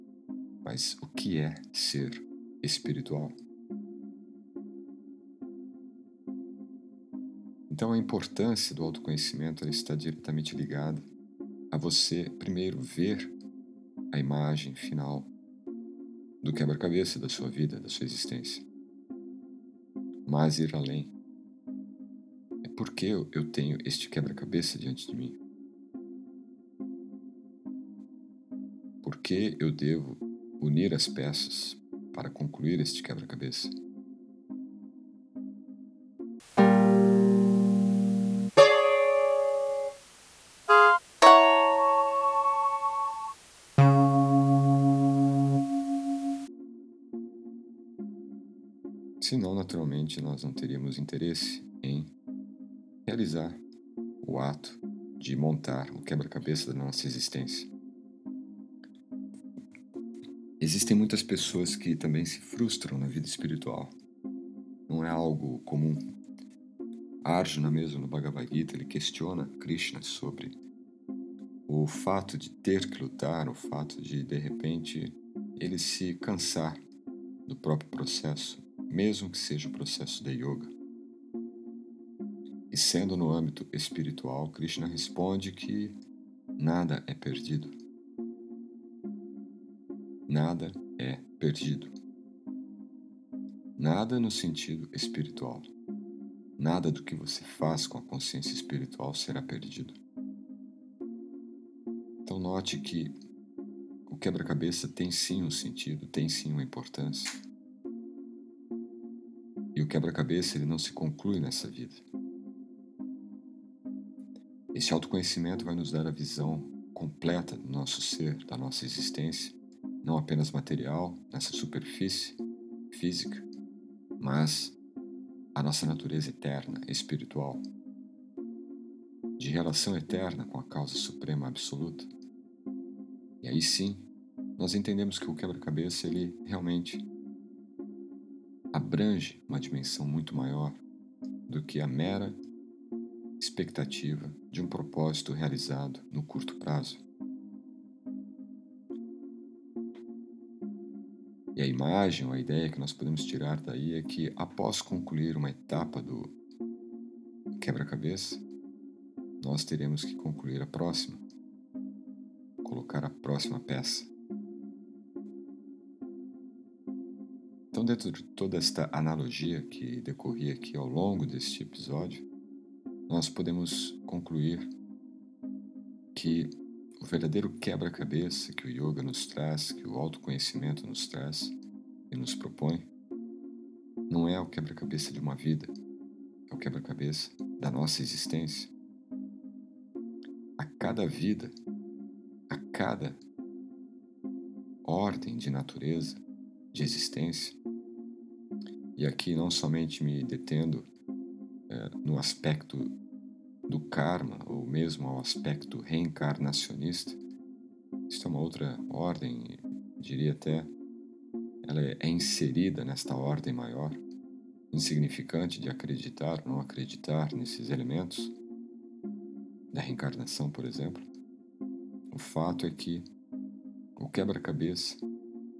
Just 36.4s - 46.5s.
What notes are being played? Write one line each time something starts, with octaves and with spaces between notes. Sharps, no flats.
A#2 G3 A#4
G#4 C#5 D5
G#4 F5 C6
E4 C#5 F#5 A5 A#5 C#6
C#3 C#4 F5